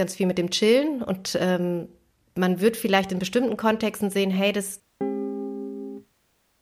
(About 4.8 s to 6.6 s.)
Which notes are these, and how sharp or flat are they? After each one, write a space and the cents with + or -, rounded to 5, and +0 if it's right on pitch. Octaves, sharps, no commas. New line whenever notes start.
G#3 +25 C4 +40 G4 +40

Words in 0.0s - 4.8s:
ganz viel mit dem Chillen und ähm, man wird vielleicht in bestimmten Kontexten sehen, hey, das,